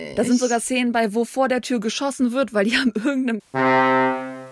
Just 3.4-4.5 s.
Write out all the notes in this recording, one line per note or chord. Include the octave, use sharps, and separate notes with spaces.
C3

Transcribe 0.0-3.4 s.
Da sind sogar Szenen bei, wo vor der Tür geschossen wird, weil die an irgendeinem